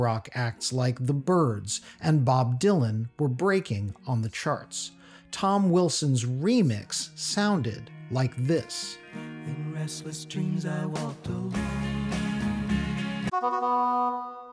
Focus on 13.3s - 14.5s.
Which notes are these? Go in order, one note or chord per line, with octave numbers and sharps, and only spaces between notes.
F#4
B3
F#4
B3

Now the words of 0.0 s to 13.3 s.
rock acts like The Byrds and Bob Dylan were breaking on the charts. Tom Wilson's remix sounded like this. In restless dreams I walked alone